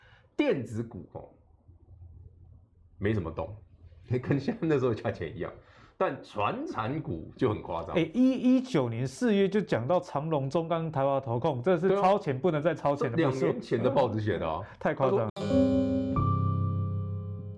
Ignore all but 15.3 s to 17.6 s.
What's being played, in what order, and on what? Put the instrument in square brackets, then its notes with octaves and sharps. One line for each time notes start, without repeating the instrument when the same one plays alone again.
[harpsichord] G#2 G3
[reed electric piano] E2 C4 C#5
[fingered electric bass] G2 C3 E3 [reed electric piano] D6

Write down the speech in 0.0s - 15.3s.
电子股哦，没怎么动，跟像那时候价钱一样。但传产股就很夸张。哎，一一九年四月就讲到长荣、中钢、台华投控，这是超前不能再超前的。两年前的报纸写的啊， 太夸张。